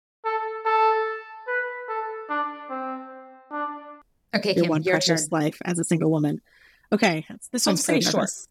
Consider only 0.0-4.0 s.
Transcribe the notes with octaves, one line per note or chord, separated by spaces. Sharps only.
A4
A4
B4
A4
D4
C4
D4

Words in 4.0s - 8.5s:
Okay, your Kim, one precious turn. life as a single woman. Okay, this one's pretty short.